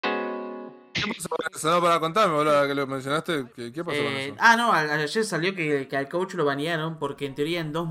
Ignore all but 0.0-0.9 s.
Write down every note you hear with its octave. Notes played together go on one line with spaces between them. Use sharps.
G#3 B3 C#4 F#4 B4 C5